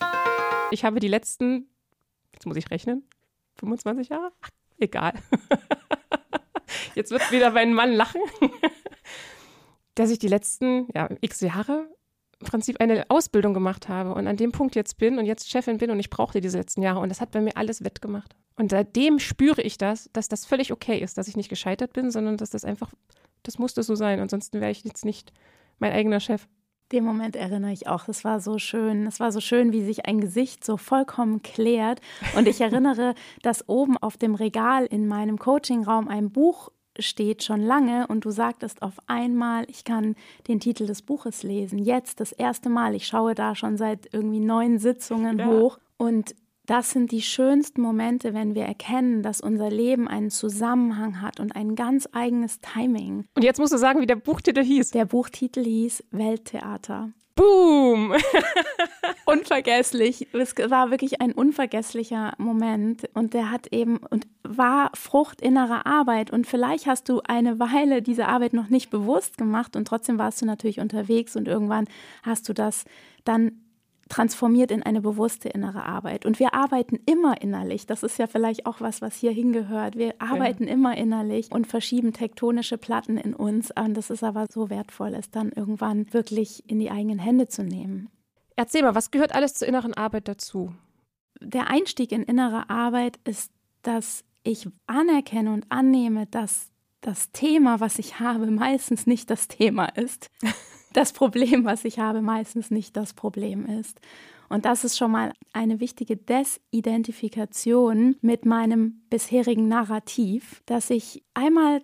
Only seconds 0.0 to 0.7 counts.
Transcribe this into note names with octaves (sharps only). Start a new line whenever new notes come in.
F4
C5
A#4
G#4
A#4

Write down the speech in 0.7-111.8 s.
Ich habe die letzten, jetzt muss ich rechnen, 25 Jahre? Ach, egal. Jetzt wird wieder mein Mann lachen, dass ich die letzten ja, x Jahre im Prinzip eine Ausbildung gemacht habe und an dem Punkt jetzt bin und jetzt Chefin bin und ich brauchte diese letzten Jahre und das hat bei mir alles wettgemacht. Und seitdem spüre ich das, dass das völlig okay ist, dass ich nicht gescheitert bin, sondern dass das einfach, das musste so sein. Ansonsten wäre ich jetzt nicht mein eigener Chef. Den Moment erinnere ich auch. Das war so schön. Es war so schön, wie sich ein Gesicht so vollkommen klärt. Und ich erinnere, dass oben auf dem Regal in meinem Coachingraum ein Buch steht schon lange und du sagtest auf einmal, ich kann den Titel des Buches lesen. Jetzt das erste Mal. Ich schaue da schon seit irgendwie neun Sitzungen ja. hoch und das sind die schönsten Momente, wenn wir erkennen, dass unser Leben einen Zusammenhang hat und ein ganz eigenes Timing. Und jetzt musst du sagen, wie der Buchtitel hieß. Der Buchtitel hieß Welttheater. Boom! Unvergesslich. Es war wirklich ein unvergesslicher Moment und der hat eben und war Frucht innerer Arbeit und vielleicht hast du eine Weile diese Arbeit noch nicht bewusst gemacht und trotzdem warst du natürlich unterwegs und irgendwann hast du das dann transformiert in eine bewusste innere Arbeit. Und wir arbeiten immer innerlich. Das ist ja vielleicht auch was, was hier hingehört. Wir arbeiten ja. immer innerlich und verschieben tektonische Platten in uns. Und das ist aber so wertvoll, es dann irgendwann wirklich in die eigenen Hände zu nehmen. Erzähl mal, was gehört alles zur inneren Arbeit dazu? Der Einstieg in innere Arbeit ist, dass ich anerkenne und annehme, dass das Thema, was ich habe, meistens nicht das Thema ist. das Problem, was ich habe, meistens nicht das Problem ist. Und das ist schon mal eine wichtige Desidentifikation mit meinem bisherigen Narrativ, dass ich einmal